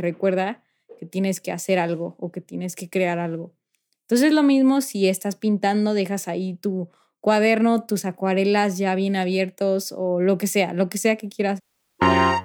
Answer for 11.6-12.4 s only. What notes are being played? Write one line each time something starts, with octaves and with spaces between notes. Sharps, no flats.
F#2 F4 G4 C5 E5 A#5